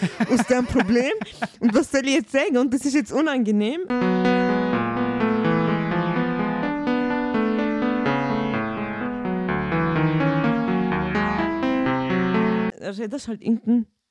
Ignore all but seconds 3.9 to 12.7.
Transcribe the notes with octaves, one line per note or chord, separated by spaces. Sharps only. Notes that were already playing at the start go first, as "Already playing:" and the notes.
Already playing: B3
F#3
B3
G#3
A#2
B3
A3
E3
G#3
F3
B3
G#3
D4
B3
D4
A3
D4
B3
C#3
A3
A2
G#3
B3
F#3
D2
E3
D#3
C#4
A#3
F#3
D#2
G#3
E4
C4
C3
F#3
A3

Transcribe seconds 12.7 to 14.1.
Redest halt irgendeinen